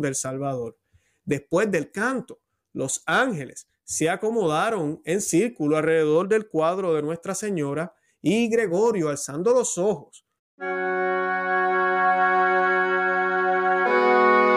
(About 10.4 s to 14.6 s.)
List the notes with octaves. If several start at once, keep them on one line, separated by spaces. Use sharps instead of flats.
F#3 C#4 F#4
G#3 B3 F#4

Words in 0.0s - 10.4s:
del Salvador. Después del canto, los ángeles se acomodaron en círculo alrededor del cuadro de Nuestra Señora y Gregorio, alzando los ojos,